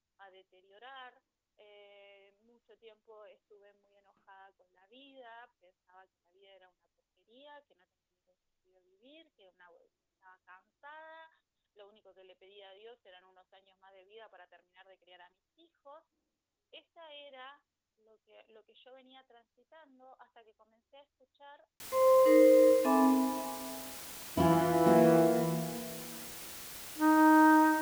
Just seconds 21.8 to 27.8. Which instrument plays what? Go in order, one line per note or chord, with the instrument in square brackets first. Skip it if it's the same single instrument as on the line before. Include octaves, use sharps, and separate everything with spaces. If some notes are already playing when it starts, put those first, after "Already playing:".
[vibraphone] C5 C6
D#4 A#4 C5
C4 A4 E5 G#5 B5 D6
[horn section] E3 [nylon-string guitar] E4 F4
[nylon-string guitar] A#3 F4 F#4
[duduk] D#4